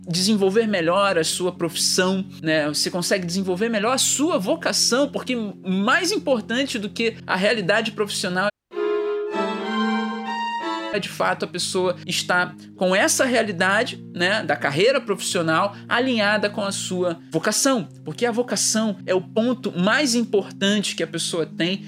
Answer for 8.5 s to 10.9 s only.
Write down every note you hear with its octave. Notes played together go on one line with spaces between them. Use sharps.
E4 F4 G#4
G3 A3 E4 E5 A5
A3 A#4 G5 C6
A#5
E4 C#5 A5 B5